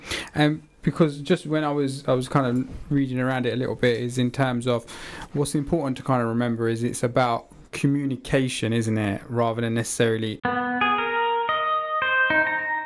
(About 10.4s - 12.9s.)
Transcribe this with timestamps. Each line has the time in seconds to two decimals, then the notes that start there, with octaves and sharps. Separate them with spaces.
10.45 B3
10.81 G#4
10.98 A#4
11.49 D#5
12.02 C5
12.30 D#4
12.47 A#5